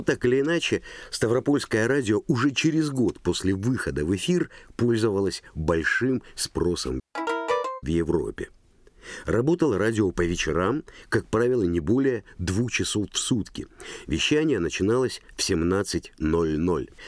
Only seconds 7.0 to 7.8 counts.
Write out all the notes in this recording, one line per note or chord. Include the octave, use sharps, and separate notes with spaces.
C#4 E4
E4 A#4
A#4 B4 D5
C5